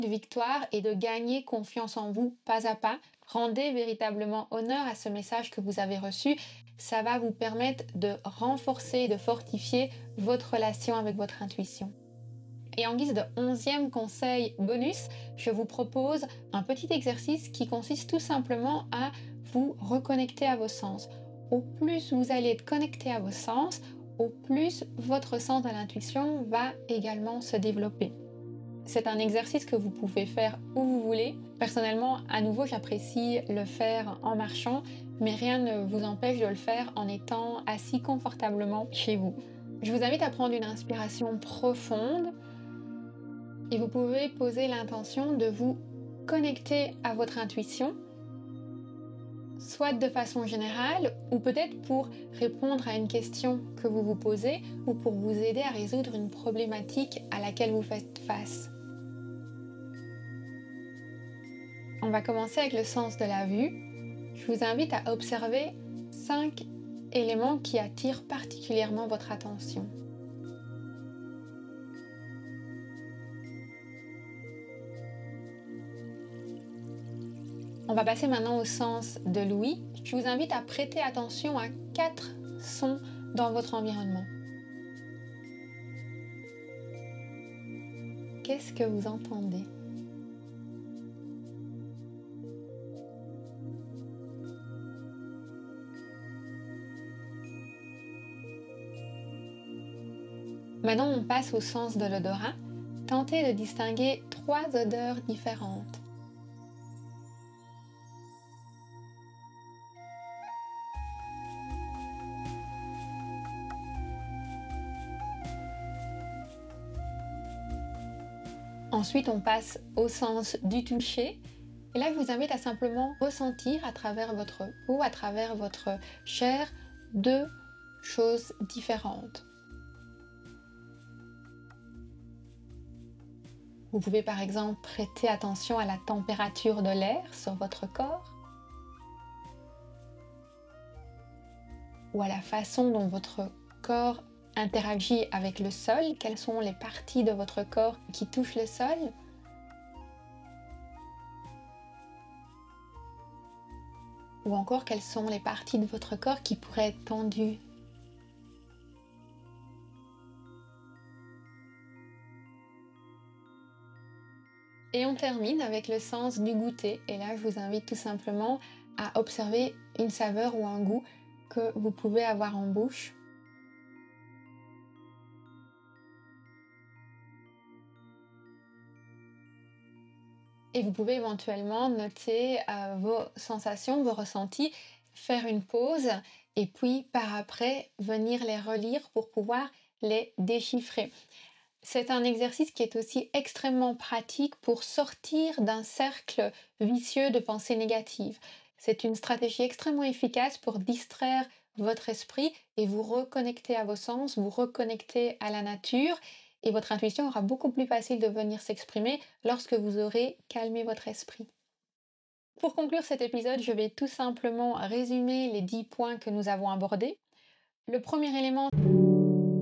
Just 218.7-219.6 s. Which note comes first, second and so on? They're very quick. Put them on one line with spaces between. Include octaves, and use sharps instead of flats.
D3 G3 F#3